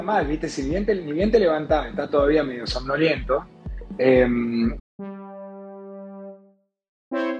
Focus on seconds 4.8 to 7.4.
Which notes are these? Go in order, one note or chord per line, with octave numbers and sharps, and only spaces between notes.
G3
C4 E4 C5 C#5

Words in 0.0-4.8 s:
mal, ¿viste? Si bien te, ni bien te levantás, estás todavía medio somnoliento, em,